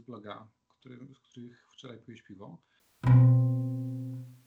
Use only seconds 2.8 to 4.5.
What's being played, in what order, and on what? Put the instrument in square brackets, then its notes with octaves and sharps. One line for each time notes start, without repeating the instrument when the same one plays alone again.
[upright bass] B2 C4